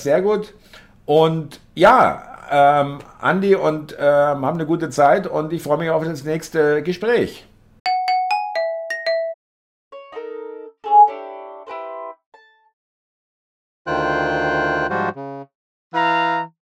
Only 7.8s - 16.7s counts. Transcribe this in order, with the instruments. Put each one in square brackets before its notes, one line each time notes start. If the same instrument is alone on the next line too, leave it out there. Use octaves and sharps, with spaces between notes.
[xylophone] F#5
F#5
G#5
E5
A#6
E5
[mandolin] C#5
D#4 F4 A4 A#4
C#4 G#4 A4
D4 E4 G4 C#5
E4 G4 B4 C5
A5
[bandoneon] D2 D#3 F4 C5 G5 F#6
G#2 F3 G3 F4 F#4 C5
C#3
[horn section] E3 F5 A#5